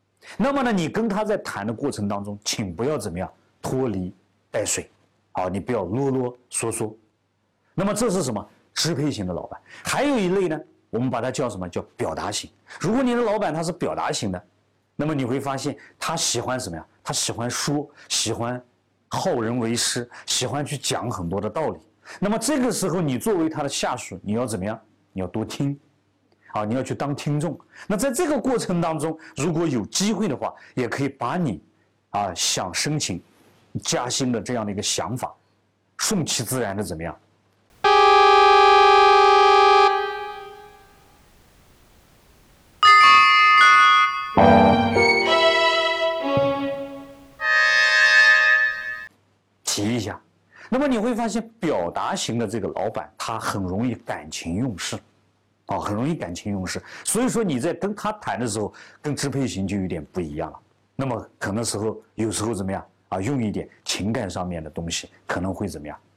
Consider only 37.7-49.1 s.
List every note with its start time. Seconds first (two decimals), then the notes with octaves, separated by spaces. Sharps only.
37.84 G4 G#4
42.83 D#6 A6 C7
43.01 C#6 D7
43.58 F#6 C7
44.37 E2 G2 A#3 G5
44.95 F4 G4 A#4 C#7
45.27 E5 B5
46.21 C#4
47.41 C5 C#5 D#5 A5